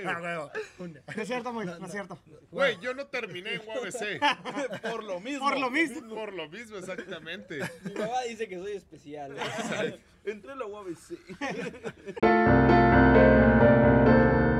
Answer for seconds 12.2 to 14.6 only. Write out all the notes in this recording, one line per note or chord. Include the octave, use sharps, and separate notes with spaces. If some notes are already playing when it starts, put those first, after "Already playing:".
A3 F4 A4
C2
A3 F4 A4
C2
A3 C5 D#5
A#2
C2 A#4 D5
C2
D#2 A4 C5
D#2